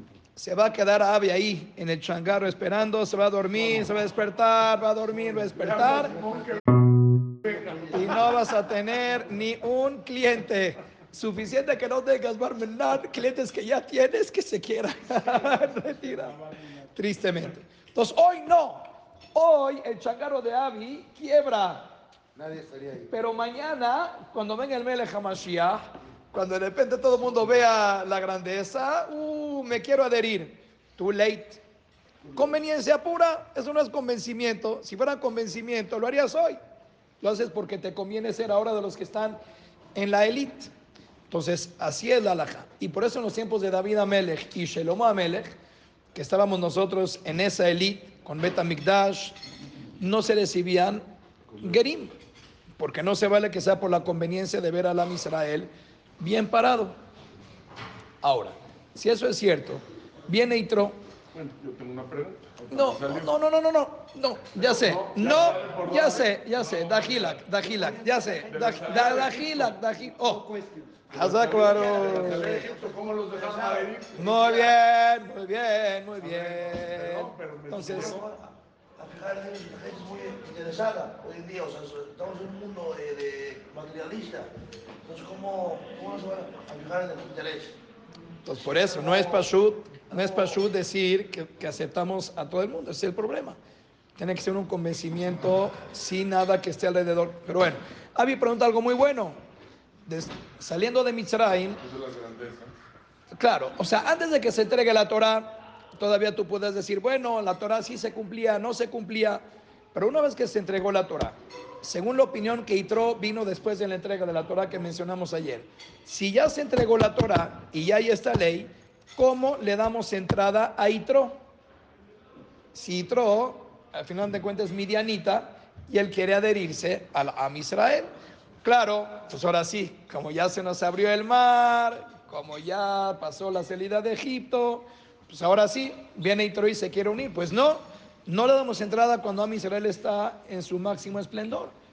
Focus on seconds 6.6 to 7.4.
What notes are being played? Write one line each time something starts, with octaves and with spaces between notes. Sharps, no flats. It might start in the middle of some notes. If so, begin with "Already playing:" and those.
B2